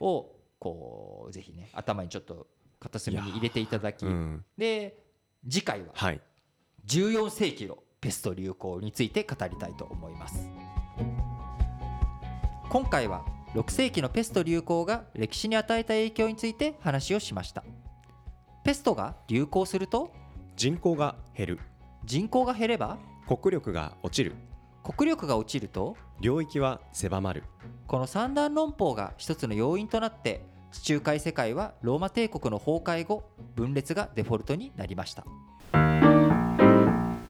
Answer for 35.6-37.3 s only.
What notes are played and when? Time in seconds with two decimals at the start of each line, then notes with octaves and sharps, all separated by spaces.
35.74 D#2
36.02 D#3 A#3 D4
36.30 A#1
36.59 A2 G3 C4 D#4
36.87 A#1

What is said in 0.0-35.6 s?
をこうぜひね頭にちょっと片隅に入れていただきうん。で次回ははい。14世紀のペスト流行について語りたいと思います 今回は6世紀のペスト流行が歴史に与えた影響について話をしました。ペストが流行すると？人口が減る。人口が減れば？国力が落ちる。国力が落ちると？領域は狭まる。この三段論法が一つの要因となって地中海世界はローマ帝国の崩壊後分裂がデフォルトになりました。